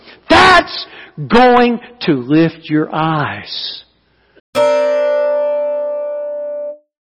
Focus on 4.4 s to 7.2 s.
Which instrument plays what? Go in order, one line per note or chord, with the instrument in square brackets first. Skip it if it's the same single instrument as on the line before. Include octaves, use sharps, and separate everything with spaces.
[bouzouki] C4 D4 A#4